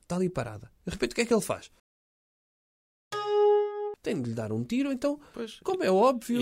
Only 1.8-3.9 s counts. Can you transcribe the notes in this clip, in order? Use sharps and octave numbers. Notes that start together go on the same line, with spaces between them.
G#4